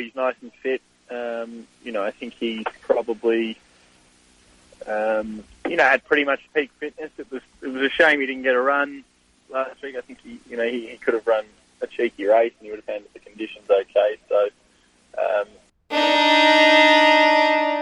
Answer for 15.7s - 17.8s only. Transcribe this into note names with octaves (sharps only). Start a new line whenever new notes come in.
D4 D#4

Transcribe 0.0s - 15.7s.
He's nice and fit. Um, you know, I think he's probably um, you know had pretty much peak fitness. It was it was a shame he didn't get a run last week. I think he you know he, he could have run a cheeky race and he would have handled the conditions okay. So um,